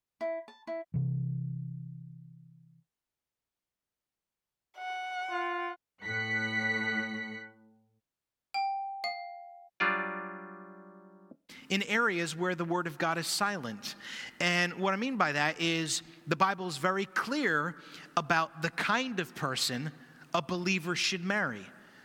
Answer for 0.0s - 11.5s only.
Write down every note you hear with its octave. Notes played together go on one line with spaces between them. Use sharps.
E4
A5
E4
C3 E3
F#5
F4
A2 F#6 B6 C#7
G5
F5
F#3 G3 D4 F4 D5